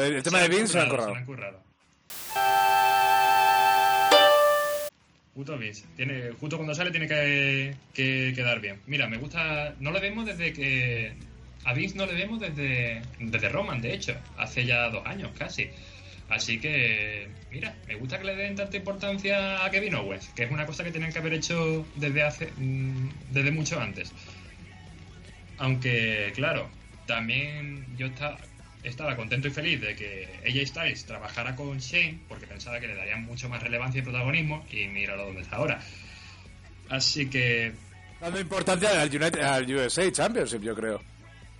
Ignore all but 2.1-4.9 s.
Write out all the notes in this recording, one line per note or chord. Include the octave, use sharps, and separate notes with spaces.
G4 E5 G5 A5
D5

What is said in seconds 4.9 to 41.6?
Puto Vince. Tiene, justo cuando sale tiene que, que quedar bien. Mira, me gusta. No le vemos desde que. A Vince no le vemos desde, desde Roman, de hecho. Hace ya dos años casi. Así que, mira, me gusta que le den tanta importancia a Kevin Owens, que es una cosa que tenían que haber hecho desde hace. mm, desde mucho antes. Aunque, claro, también yo estaba, estaba contento y feliz de que AJ Styles trabajara con Shane, porque pensaba que le darían mucho más relevancia y protagonismo, y míralo donde está ahora. Así que, Dando importancia al, United, al USA Championship, yo creo.